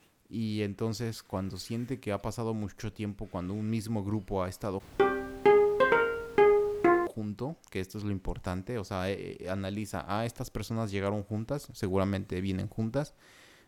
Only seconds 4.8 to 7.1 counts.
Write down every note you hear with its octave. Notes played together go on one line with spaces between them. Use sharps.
G4
G#4
C5
A#4
G#4
F4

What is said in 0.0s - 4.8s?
Y entonces, cuando siente que ha pasado mucho tiempo, cuando un mismo grupo ha estado